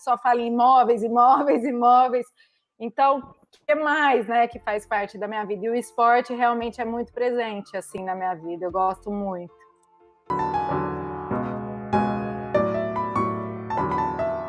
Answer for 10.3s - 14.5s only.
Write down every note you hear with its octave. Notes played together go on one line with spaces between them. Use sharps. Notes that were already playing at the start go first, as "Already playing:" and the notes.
Already playing: E2 D3 F#3 B5
A5
G#5
E2 D3 F#3
C#2 B2 G#3
C#2 B2 G#3 G#5
A2 F#3 D5
E5
B5
A2 F#3 C#6
A5
E2 D3 F#3 B5
B5
A5
E5